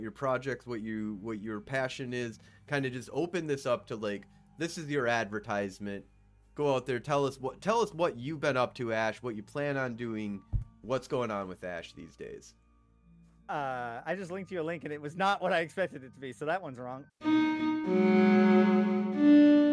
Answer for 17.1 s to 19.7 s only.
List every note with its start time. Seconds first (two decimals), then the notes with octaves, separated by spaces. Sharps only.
17.23 D#4
17.88 F#3 G#3
19.15 D4